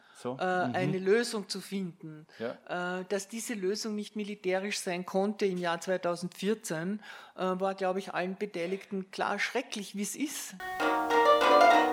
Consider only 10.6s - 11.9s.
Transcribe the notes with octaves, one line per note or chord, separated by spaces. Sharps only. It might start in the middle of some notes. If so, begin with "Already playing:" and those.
Already playing: F#4
D#3 F#3 A#3
D#3 A#3 A#4
D5
D3 F3 B3 B4
D5
F5
D#3 F#3 B3 A#5